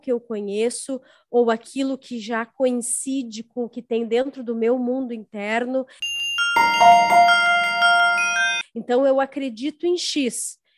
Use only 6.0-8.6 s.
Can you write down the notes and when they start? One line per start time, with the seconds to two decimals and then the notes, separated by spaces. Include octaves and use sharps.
6.02 F7
6.20 F7
6.38 F6
6.56 A#5 C7
6.74 F7
6.80 F5 A#5
6.92 C7
7.10 F5 A#5 C7
7.28 F6
7.46 F6
7.64 C7
7.82 F6
8.00 F6
8.18 D#7
8.36 G6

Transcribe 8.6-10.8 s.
Então, eu acredito em X